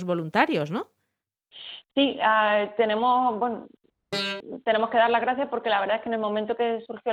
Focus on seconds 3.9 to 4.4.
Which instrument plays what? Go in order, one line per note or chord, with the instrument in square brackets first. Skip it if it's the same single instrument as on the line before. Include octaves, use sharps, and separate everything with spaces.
[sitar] G3